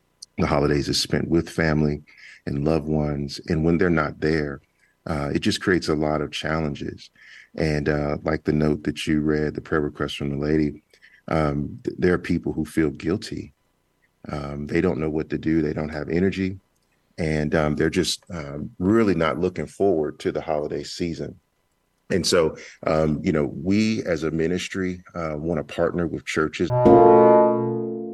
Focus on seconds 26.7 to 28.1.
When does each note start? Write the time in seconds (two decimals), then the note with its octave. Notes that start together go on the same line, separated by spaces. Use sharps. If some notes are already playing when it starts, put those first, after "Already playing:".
Already playing: B2
26.85 A3 C#4 F4 A#4